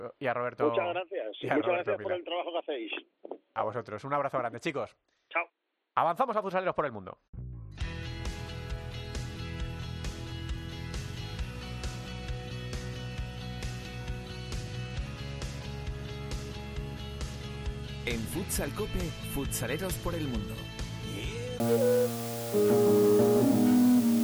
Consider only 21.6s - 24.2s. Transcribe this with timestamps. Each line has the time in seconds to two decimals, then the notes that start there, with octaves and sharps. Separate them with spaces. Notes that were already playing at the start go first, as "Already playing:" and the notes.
Already playing: A#2
21.69 A#4
21.78 C#5
21.82 B4
22.53 G#2 G#4
22.70 A#2
22.86 G#2
23.02 G#2
23.19 A#2
23.36 B2
23.42 C#4
23.52 G#2 B3
24.02 A#3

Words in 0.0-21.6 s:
y a Roberto. Muchas gracias. y a Muchas Roberto gracias por el trabajo que hacéis. A vosotros. Un abrazo grande, chicos. Chao. Avanzamos a Futsaleros por el Mundo.